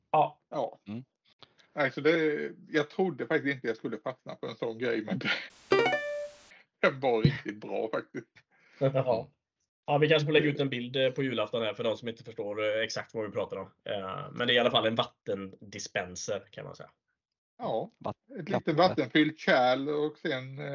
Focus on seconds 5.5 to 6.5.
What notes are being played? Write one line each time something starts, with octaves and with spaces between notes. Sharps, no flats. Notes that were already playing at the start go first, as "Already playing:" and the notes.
G4
A#4
F#5
D5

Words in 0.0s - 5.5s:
Ja, Ja. Mm. Nej, så det, jag trodde faktiskt inte jag skulle fastna på en sån grej men